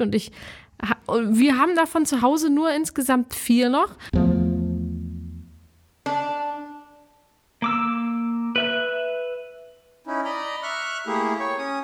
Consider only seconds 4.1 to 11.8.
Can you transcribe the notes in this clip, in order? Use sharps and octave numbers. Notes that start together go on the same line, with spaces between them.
E2 F3 A3
D4
A#3 D6 E6
B4 E5 F#6
C#4 D#4 E4
D5 D#5 A#5 B5
E5 C#6 F6 F#6
A3 A#3 E4 G4 G#4
C#5 G5 C#6
C#4 D#6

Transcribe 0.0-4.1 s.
Und ich, wir haben davon zu Hause nur insgesamt vier noch.